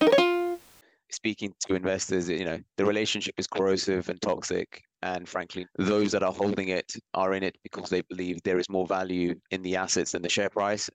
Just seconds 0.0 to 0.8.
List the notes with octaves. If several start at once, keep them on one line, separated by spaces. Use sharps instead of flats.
D#4
A#4
C#5
F4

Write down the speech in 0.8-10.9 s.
Speaking to investors, you know, the relationship is corrosive and toxic. And frankly, those that are holding it are in it because they believe there is more value in the assets than the share price.